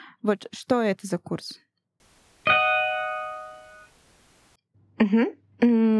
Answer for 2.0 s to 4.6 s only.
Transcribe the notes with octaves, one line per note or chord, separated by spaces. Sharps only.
D#5 F#5